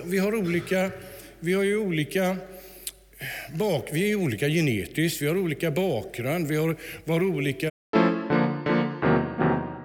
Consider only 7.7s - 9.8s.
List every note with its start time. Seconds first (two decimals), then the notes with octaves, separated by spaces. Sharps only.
7.93 F3 A3 C#4 E4 A4
8.30 D3 F3 A#3
8.66 D3 F3 A#3
9.02 E2 C3 D#3 F#3 A#3
9.38 E2 C3 D#3 F#3 A#3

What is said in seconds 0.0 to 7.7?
vi har olika, vi har ju olika bak, vi är olika genetiskt, vi har olika bakgrund, vi har, vi har olika